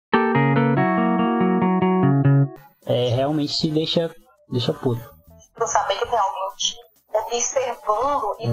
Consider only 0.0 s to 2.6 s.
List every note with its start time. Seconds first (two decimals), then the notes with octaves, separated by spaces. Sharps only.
0.14 A#3 G4 A4
0.35 C#3 G#4 A#4
0.56 A#3 A4 B4
0.77 F#3 E4 F#4
0.98 A#3
1.19 A#3
1.40 F#3
1.62 F#3
1.82 F#3
2.03 C#3
2.25 C#3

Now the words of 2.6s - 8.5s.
é, realmente te deixa, deixa puto. Tu saber que tem alguém observando e é.